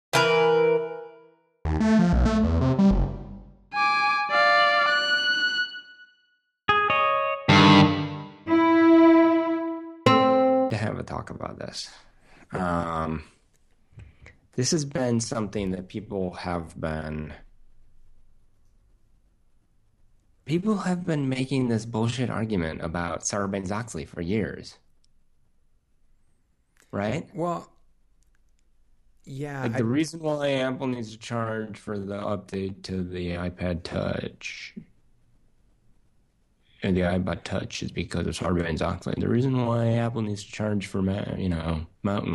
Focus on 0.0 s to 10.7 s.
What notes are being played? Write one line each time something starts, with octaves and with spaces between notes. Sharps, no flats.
E3 A#4 B4
D#2
A3
F3
B1
A3
E2
C3
G3
F#1
G#5 D6
D5 F5
F#6
G#4
C#5 D#5
G2 D3 D#3
E4
C4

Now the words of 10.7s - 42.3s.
to have a talk about this. Um, this has been something that people have been people have been making this bullshit argument about Sarbanes Oxley for years, right? Well, yeah, Like I- the reason why Apple needs to charge for the update to the iPad Touch and the iPod Touch is because of Sarbanes-Oxley. The reason why Apple needs to charge for you know Mountain